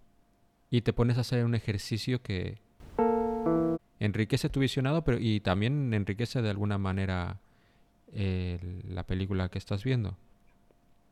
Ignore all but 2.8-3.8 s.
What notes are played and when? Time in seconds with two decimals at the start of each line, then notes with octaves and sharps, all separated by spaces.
2.99 A#3 A4
3.46 E3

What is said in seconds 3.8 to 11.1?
enriquece tu visionado, pero y también enriquece de alguna manera eh, la película que estás viendo.